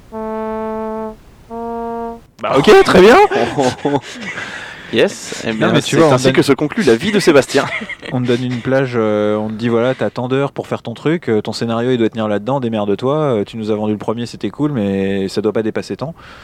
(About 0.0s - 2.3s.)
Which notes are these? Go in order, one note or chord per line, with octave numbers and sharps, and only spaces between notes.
A3
A#3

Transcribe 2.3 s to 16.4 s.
Bah, ok, très bien. yes. Eh bien, mais tu c'est vois, on ainsi donne- que se conclut la vie de Sébastien. On te donne une plage, euh, on te dit voilà, t'as tant d'heures pour faire ton truc, euh, ton scénario il doit tenir là-dedans, démerde-toi. euh, tu nous as vendu le premier, c'était cool, mais ça doit pas dépasser tant.